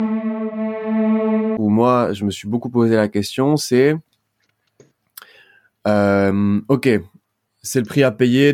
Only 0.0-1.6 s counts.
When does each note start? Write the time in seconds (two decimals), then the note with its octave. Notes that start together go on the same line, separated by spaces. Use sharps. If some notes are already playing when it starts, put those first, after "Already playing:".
Already playing: A3
0.55 A3